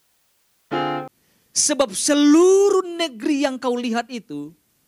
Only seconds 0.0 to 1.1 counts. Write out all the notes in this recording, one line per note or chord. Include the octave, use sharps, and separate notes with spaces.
D3 C4 F4 G#4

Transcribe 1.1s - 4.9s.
Sebab seluruh negeri yang kau lihat itu,